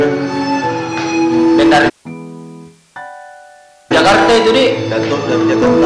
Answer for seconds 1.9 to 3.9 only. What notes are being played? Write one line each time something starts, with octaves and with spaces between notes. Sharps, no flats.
E3 G#3 B3 D7
D5 F#5 G5 B5 F#6 A6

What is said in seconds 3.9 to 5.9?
Jakarta itu di. Jatuh dari Jakarta